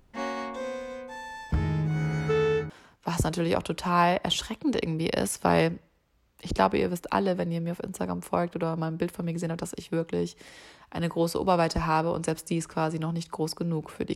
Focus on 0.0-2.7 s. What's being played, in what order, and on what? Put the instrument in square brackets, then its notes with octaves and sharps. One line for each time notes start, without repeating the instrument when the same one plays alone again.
[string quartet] A#3 C#4 F#4
B3 C5
A5
[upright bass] F2 D#3 [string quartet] A2 G#3 A4
[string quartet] D2 C#3 F#5
[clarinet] A4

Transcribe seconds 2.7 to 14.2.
Was natürlich auch total erschreckend irgendwie ist, weil ich glaube, ihr wisst alle, wenn ihr mir auf Instagram folgt oder mal ein Bild von mir gesehen habt, dass ich wirklich eine große Oberweite habe und selbst die ist quasi noch nicht groß genug für die